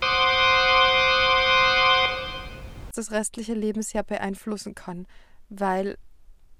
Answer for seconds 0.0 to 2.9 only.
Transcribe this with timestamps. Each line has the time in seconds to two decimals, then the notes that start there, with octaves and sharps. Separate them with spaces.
0.02 C5 F#5 C6 D6 D#6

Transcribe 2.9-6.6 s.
das restliche Leben sehr beeinflussen kann, weil